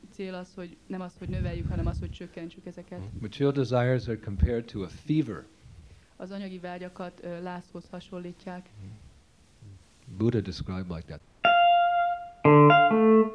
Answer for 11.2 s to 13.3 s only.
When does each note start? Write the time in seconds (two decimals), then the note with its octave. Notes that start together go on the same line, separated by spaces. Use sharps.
11.45 F5
12.45 D3
12.70 F5
12.91 A3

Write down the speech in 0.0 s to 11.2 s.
cél az, hogy nem az, hogy növeljük, hanem az, hogy csökkentsük ezeket. Material desires are compared to a fever. Az anyagi vágyakat ö, lázhoz hasonlítják. Buddha described like that.